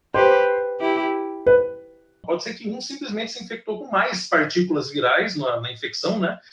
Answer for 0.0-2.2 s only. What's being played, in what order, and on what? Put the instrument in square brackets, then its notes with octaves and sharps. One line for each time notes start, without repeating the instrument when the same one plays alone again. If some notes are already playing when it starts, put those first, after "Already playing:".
[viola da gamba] G4 B4 [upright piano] C5
[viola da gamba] E4 G4
[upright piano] B4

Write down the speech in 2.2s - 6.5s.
Pode ser que um simplesmente se infectou com mais partículas virais na, na infecção, né,